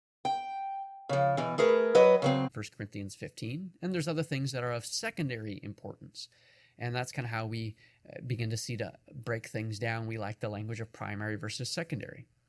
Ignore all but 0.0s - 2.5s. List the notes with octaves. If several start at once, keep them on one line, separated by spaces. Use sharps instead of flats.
G5
C#3 F3
B2 E3
A3 G#4 A#4 B4
F#3 B4 D#5
C#3 F#3 C4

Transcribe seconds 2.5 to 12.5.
1 Corinthians 15, and there's other things that are of secondary importance. And that's kind of how we uh, begin to see to break things down. We like the language of primary versus secondary.